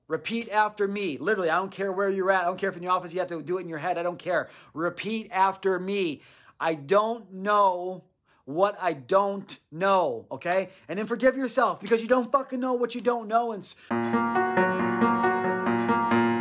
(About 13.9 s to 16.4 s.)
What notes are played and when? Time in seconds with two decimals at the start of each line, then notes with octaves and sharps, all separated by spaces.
13.91 A#2
14.13 A#3
14.35 F#4
14.57 F#3
14.79 A#2
15.01 A#3
15.23 F#4
15.44 F#3
15.66 A#2
15.88 A#3
16.11 A#2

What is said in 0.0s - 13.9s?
Repeat after me. Literally, I don't care where you're at. I don't care if in the office you have to do it in your head. I don't care. Repeat after me. I don't know what I don't know, okay? And then forgive yourself because you don't fucking know what you don't know. And